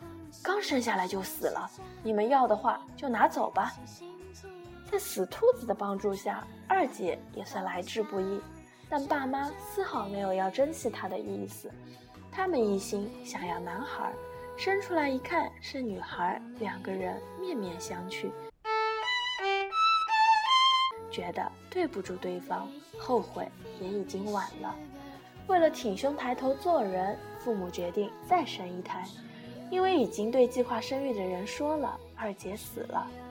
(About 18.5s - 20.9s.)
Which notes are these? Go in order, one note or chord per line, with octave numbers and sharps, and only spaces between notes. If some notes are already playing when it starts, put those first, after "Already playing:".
A4
B5
G4
E6
A5
C6